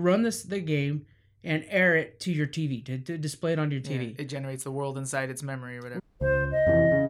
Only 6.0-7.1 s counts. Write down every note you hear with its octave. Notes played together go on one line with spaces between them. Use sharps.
C#2 C5
D#5
F2 C3 E3
C#3